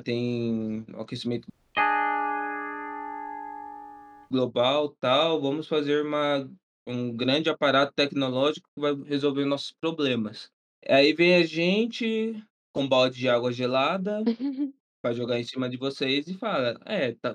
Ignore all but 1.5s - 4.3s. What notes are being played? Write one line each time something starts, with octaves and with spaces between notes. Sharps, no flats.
D4 G#4 D#5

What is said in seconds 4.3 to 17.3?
global, tal, vamos fazer uma um grande aparato tecnológico que vai resolver nossos problemas. Aí vem a gente com um balde de água gelada pra jogar em cima de vocês e fala: "É, tá